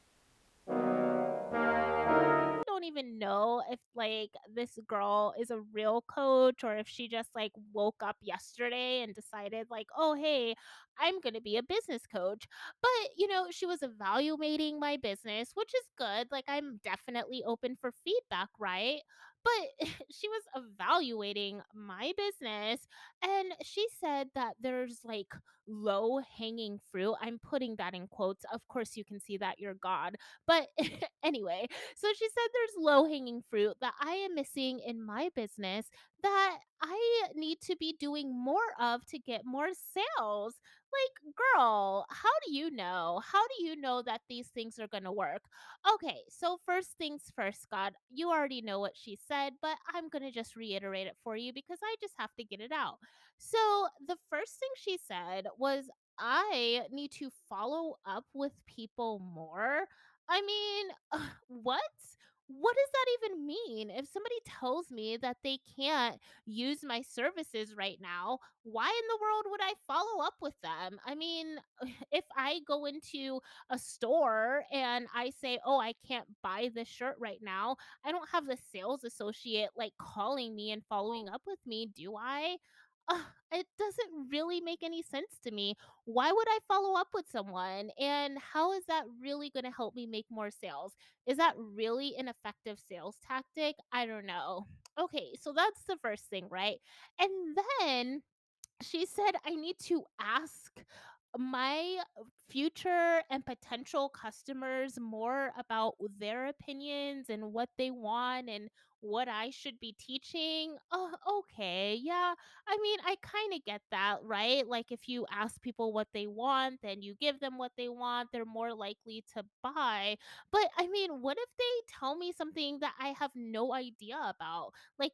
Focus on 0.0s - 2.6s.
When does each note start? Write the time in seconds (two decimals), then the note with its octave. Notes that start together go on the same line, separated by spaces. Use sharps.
0.69 D#3 F#3 G3 A#3 B3
1.52 D#2 A#3
2.06 D3 F#3 D#4 E4 A#4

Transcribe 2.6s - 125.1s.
don't even know if like this girl is a real coach or if she just like woke up yesterday and decided, like, oh, hey, I'm gonna be a business coach but, you know, she was evaluating my business, which is good. Like, I'm definitely open for feedback, right? But she was evaluating my business and she said that there's like low hanging fruit. I'm putting that in quotes. Of course, you can see that you're God. But anyway, so she said there's low hanging fruit that I am missing in my business that I need to be doing more of to get more sales. Like, girl, how do you know? How do you know that these things are going to work? Okay, so first things first, God, you already know what she said, but I'm going to just reiterate it for you because I just have to get it out. So, the first thing she said was, I need to follow up with people more. I mean, what? What does that even mean? If somebody tells me that they can't use my services right now, why in the world would I follow up with them? I mean, if I go into a store and I say, "Oh, I can't buy this shirt right now," I don't have the sales associate like calling me and following up with me, do I? Ugh, it doesn't really make any sense to me. Why would I follow up with someone? And how is that really going to help me make more sales? Is that really an effective sales tactic? I don't know. Okay, so that's the first thing, right? And then she said I need to ask my future and potential customers more about their opinions and what they want and what I should be teaching. Oh, okay. Yeah. I mean, I kind of get that, right? Like if you ask people what they want, then you give them what they want, they're more likely to buy. But I mean, what if they tell me something that I have no idea about? Like,